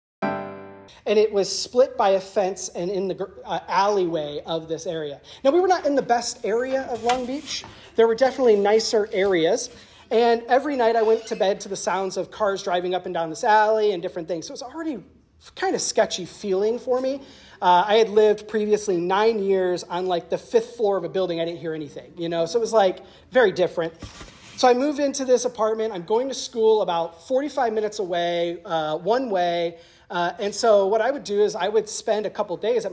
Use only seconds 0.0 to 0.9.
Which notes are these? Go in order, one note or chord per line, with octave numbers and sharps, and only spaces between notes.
G2 D3 G3 E5 G5